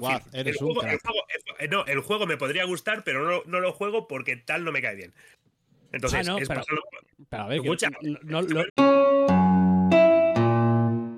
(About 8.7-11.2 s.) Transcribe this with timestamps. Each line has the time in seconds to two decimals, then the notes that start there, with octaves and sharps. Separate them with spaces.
8.78 C#4
9.28 F#2
9.92 E4
10.36 A#2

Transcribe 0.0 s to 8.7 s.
Waz, Es decir, eres el un juego, crack. el juego- el- no, el juego me podría gustar, pero no, lo- no lo juego porque tal no me cae bien. Entonces, Ah, no, es pero- pasarlo- Pero a ver, Escucha, no, no- bueno.